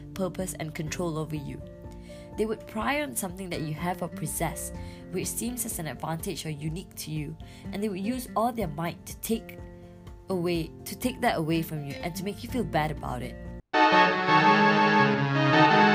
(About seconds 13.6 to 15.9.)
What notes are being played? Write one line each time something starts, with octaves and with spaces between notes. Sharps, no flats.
D#4 F#4 A4
F#3 A4 C#5
F#3
D#3 A4 C#5
G#3
D#3
G#3
C#3
C#3
D#4
D#3 F#4 A4
G#3 F#4 A4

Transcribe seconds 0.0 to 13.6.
purpose, and control over you. They would pry on something that you have or possess, which seems as an advantage or unique to you, and they would use all their might to take away to take that away from you and to make you feel bad about it.